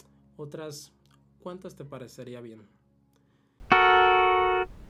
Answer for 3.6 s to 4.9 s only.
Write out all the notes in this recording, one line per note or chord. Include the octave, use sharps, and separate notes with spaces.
F#4 A4 A#4